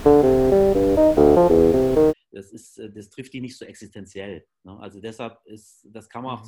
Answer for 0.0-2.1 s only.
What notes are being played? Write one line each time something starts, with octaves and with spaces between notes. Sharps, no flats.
D3
C3
G3
G2
D#4
D2
F3
E2
C3
D#3